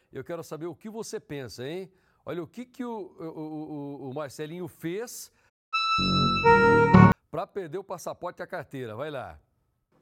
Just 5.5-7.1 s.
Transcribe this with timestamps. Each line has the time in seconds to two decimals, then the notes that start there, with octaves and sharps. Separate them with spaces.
5.74 E6
5.98 F#1
6.45 D#1 A#4
6.93 D1 F#3 F#4